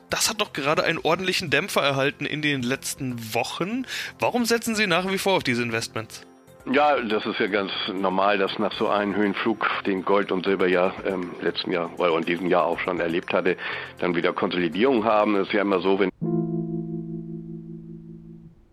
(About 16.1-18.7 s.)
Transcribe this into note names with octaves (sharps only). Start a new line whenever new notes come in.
E3 A3 E4 F4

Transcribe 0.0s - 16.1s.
das hat doch gerade einen ordentlichen Dämpfer erhalten in den letzten Wochen. Warum setzen Sie nach wie vor auf diese Investments? Ja, das ist ja ganz normal, dass nach so einem Höhenflug, den Gold und Silber ja ähm, letzten Jahr oder in diesem Jahr auch schon erlebt hatte, dann wieder Konsolidierung haben. Es ist ja immer so, wenn